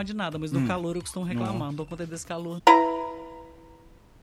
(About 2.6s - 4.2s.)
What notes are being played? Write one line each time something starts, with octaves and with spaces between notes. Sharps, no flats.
E4 B4 A#5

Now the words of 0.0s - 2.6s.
de nada, mas no hum. calor eu costumo reclamar. Não. não dou conta desse calor,